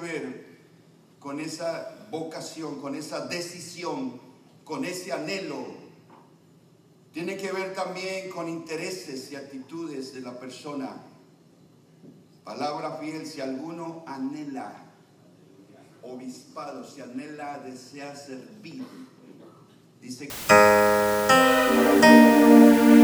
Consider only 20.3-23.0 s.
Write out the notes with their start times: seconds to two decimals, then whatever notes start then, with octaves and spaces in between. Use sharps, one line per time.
20.49 G#2 D#6
21.29 C4 B4 D#5
21.64 A#3 D4 G4
22.03 A#3 D4 D#4